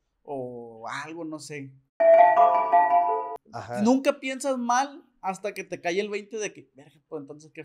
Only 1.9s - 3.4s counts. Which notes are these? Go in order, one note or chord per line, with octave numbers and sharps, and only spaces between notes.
E4 E5 G#5
G#5
F5 A5
A4 C5 B5 D6
G#5 B5
E4 F5 A5
G#5 B5
A4 C5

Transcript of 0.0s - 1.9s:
o algo, no sé.